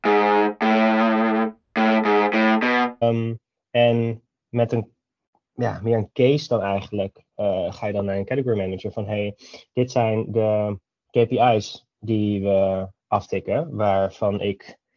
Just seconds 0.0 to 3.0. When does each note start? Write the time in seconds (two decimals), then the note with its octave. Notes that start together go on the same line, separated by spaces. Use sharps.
0.05 G#2
0.62 A2
1.77 A2
2.05 G#2
2.33 A2
2.62 B2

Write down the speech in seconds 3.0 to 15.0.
En met een, ja, meer een case dan eigenlijk, eh, ga je dan naar een category manager van hey, dit zijn de KPI's die we aftikken, waarvan ik